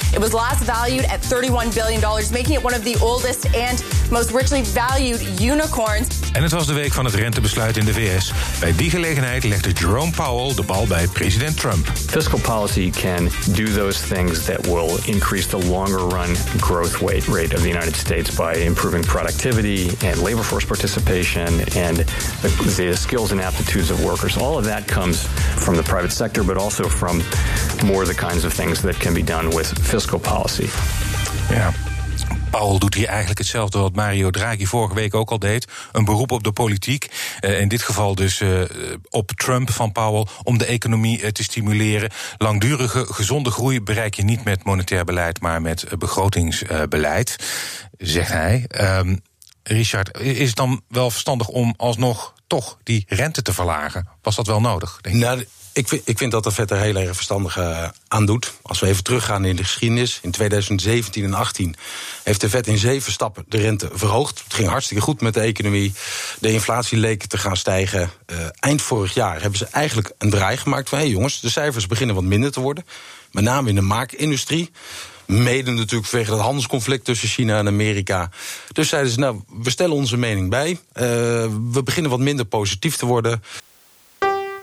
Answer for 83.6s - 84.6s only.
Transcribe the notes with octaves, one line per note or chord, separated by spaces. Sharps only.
G4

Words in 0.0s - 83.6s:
It was last valued at $31 billion, making it one of the oldest and most richly valued unicorns. En het was de week van het rentebesluit in de VS. Bij die gelegenheid legde Jerome Powell de bal bij president Trump. Fiscal policy can do those things that will increase the longer run growth rate of the United States by improving productivity and labor force participation and the, the skills and aptitudes of workers. All of that comes from the private sector, but also from more the kinds of things that can be done with fiscal policy. Ja. Paul doet hier eigenlijk hetzelfde wat Mario Draghi vorige week ook al deed. Een beroep op de politiek. Uh, in dit geval dus uh, op Trump van Powell om de economie uh, te stimuleren. Langdurige gezonde groei bereik je niet met monetair beleid, maar met begrotingsbeleid, zegt hij. Richard, is het dan wel verstandig om alsnog toch die rente te verlagen? Was dat wel nodig? Denk nou, ik vind, ik vind dat de Fed er heel erg verstandig uh, aan doet. Als we even teruggaan in de geschiedenis, in 2017 en 2018 heeft de Fed in zeven stappen de rente verhoogd. Het ging hartstikke goed met de economie. De inflatie leek te gaan stijgen. Uh, eind vorig jaar hebben ze eigenlijk een draai gemaakt van: hé jongens, de cijfers beginnen wat minder te worden. Met name in de maakindustrie. Mede natuurlijk vanwege het handelsconflict tussen China en Amerika. Dus zeiden ze, nou, we stellen onze mening bij. Uh, we beginnen wat minder positief te worden.